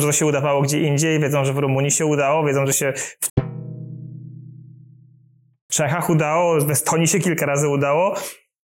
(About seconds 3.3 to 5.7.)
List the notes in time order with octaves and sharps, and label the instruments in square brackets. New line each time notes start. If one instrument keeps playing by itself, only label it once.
[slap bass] B2 D#3 E3 G#3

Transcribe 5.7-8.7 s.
Czechach udało, w Estonii się kilka razy udało.